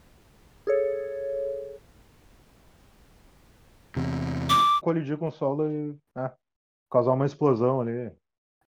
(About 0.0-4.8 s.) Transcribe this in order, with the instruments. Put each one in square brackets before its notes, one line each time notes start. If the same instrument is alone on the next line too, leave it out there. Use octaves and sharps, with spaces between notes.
[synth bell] G#4 A4 C#5
[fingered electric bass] E2 C3
[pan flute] D6